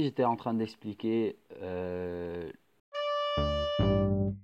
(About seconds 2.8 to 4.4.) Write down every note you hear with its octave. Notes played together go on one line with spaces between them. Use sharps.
D5
D2
A1 G2 G3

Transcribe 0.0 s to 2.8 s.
j'étais en train d'expliquer euh,